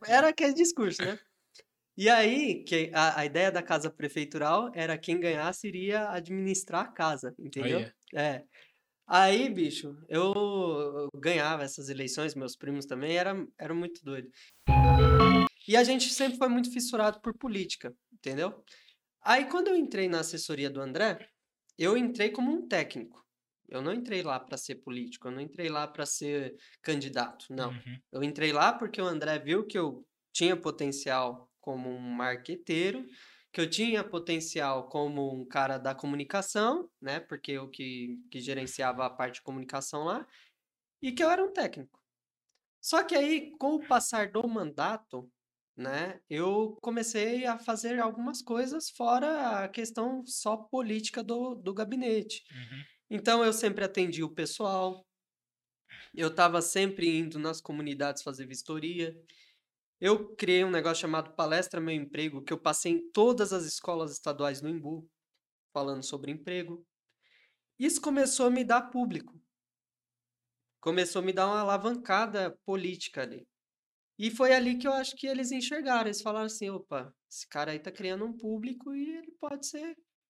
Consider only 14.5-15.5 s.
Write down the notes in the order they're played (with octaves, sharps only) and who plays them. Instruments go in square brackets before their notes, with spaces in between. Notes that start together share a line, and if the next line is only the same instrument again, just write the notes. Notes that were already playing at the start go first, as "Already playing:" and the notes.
[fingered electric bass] C#2 C3 [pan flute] G#5
[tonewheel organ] E2 B4
[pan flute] A4
[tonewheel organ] F#3 C4 F5 [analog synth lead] C#6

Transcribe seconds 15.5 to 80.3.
E a gente sempre foi muito fissurado por política, entendeu? Aí, quando eu entrei na assessoria do André, eu entrei como um técnico. Eu não entrei lá para ser político, eu não entrei lá para ser candidato, não. Uhum. Eu entrei lá porque o André viu que eu tinha potencial como um marqueteiro, que eu tinha potencial como um cara da comunicação, né? Porque eu que, que gerenciava a parte de comunicação lá, e que eu era um técnico. Só que aí, com o passar do mandato, né, eu comecei a fazer algumas coisas fora a questão só política do, do gabinete. Uhum. Então eu sempre atendi o pessoal, eu estava sempre indo nas comunidades fazer vistoria. Eu criei um negócio chamado Palestra Meu Emprego, que eu passei em todas as escolas estaduais no Embu, falando sobre emprego. Isso começou a me dar público. Começou a me dar uma alavancada política ali. E foi ali que eu acho que eles enxergaram. Eles falaram assim: opa, esse cara aí tá criando um público e ele pode ser